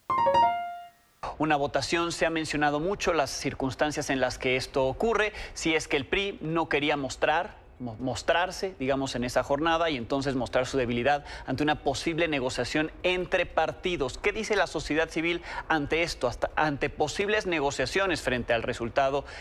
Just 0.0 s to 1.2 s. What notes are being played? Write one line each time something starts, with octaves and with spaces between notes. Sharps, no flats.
C6
A#5
C#5
A#5
F5